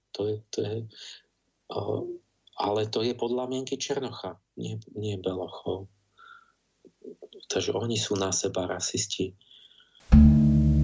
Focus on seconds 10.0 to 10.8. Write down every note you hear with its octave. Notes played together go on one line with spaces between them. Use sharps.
D2 D#3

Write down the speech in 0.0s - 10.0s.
To je, to je, ale to je podľa mienky Černocha, nie, nie Belochov. Takže oni sú na seba rasisti.